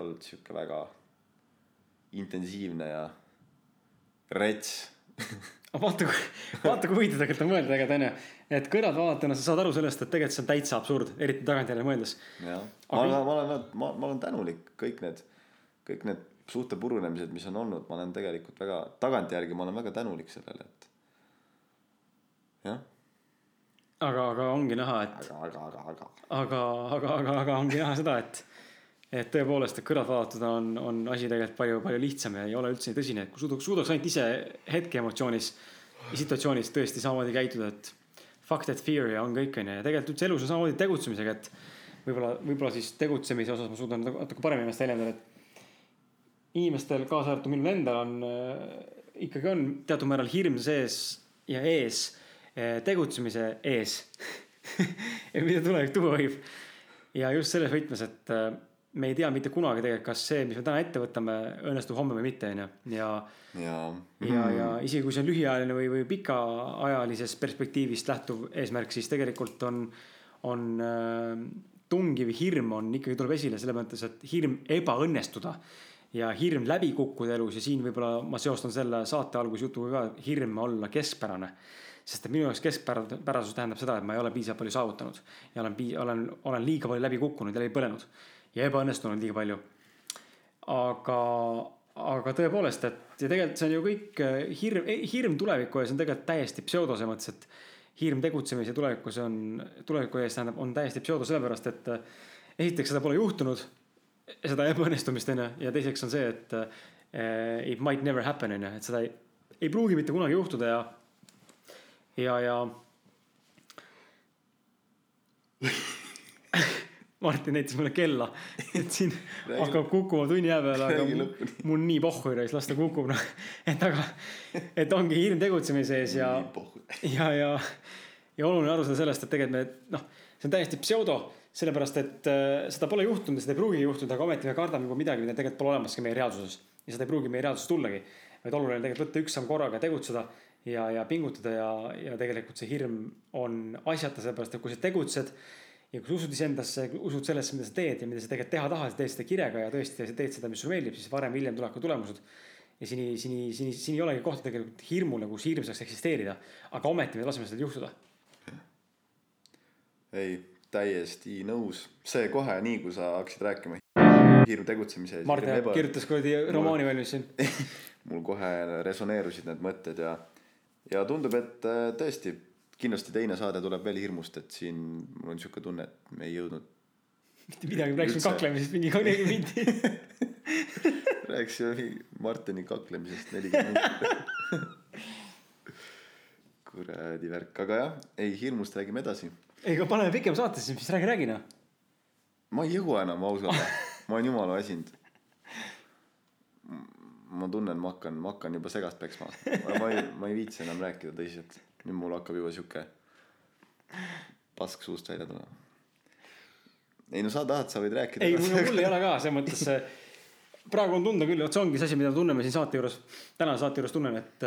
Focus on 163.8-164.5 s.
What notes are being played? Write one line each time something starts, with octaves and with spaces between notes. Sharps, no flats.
C2 B2 D3 F3 A3 D4
C3 E3
C3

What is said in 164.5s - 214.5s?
hirm tegutsemise. Mart jah kirjutas kuradi romaani valmis siin mul kohe resoneerusid need mõtted ja, ja tundub, et äh, tõesti kindlasti teine saade tuleb veel hirmust, et siin mul on sihuke tunne, et me ei jõudnud. mitte midagi, rääkisime kaklemisest mingi nelikümmend minti rääkisime Martini kaklemisest nelikümmend kuradi värk, aga jah, ei hirmust räägime edasi. ei, aga paneme pikem saate siis, mis räägi, räägi noh. ma ei jõua enam ausalt ma olen jumala väsinud. Ma tunnen, ma hakkan, ma hakkan juba segast peksma. ma ei, ma ei viitsi enam rääkida tõsiselt. nüüd mul hakkab juba sihuke pask suust välja tulema. ei no sa tahad, sa võid rääkida. ei, mul ei ole ka selles mõttes praegu on tunda küll, vot see ongi see asi, mida me tunneme siin saate juures. tänase saate juures tunnen, et